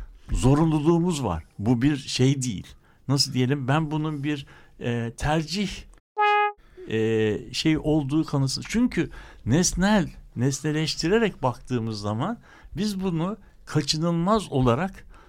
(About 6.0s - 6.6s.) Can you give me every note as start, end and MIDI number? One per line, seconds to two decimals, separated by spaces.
6.18 6.47 68